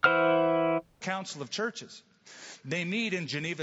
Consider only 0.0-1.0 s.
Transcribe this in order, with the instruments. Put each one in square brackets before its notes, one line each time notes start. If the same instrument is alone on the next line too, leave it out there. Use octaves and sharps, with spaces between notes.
[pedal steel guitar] E3 E4 C5 F#5 F6